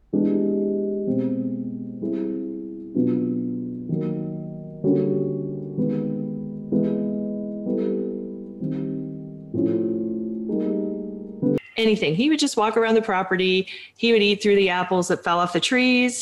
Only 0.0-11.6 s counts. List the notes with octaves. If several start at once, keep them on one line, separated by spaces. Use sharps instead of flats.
E3 G#3 B3 D4 G4
B2 G#3 C4
G3 C4 E4 G#4
B2 F#3 B3 D4 F4
D#3 F#3 A#3
D3 G3 A#3 C#4 F#4
D#3 G#3 B3
E3 G#3 B3 E4
G3 B3 E4 A4
D#3 G3 C4
A2 F3 A3 C#4
G3 A#3 D#4 G#4
D3 G3 B3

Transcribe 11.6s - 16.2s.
anything. He would just walk around the property. He would eat through the apples that fell off the trees.